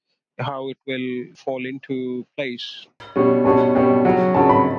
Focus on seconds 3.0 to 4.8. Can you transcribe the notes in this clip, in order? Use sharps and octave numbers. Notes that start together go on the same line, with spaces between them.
B2 G3 C#4
B2 G3 C#4 A5
B2 G3 C#4 G5
C#3 F#3 C#4
C#3 F#3 C#4 A5
B5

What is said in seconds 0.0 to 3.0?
how it will fall into place.